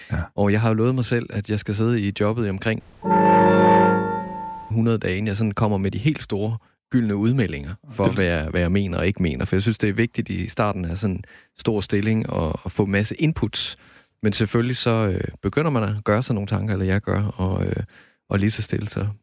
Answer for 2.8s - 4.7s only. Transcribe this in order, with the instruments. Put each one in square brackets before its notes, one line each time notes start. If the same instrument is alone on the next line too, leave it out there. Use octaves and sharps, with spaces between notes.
[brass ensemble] G#1 G#2 F#3 A#4 A5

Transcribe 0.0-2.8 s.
Ja. Og jeg har jo lovet mig selv, at jeg skal sidde i jobbet i omkring